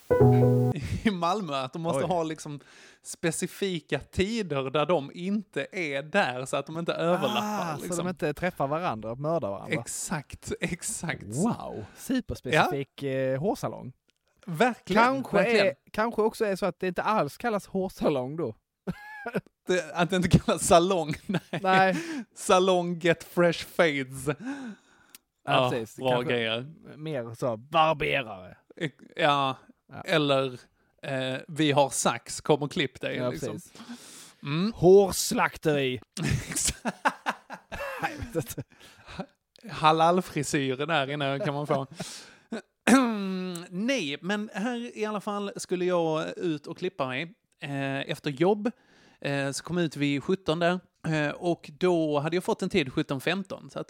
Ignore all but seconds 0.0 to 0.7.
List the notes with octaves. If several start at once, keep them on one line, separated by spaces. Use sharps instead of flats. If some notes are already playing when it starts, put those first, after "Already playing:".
B4
B2 G#4
B4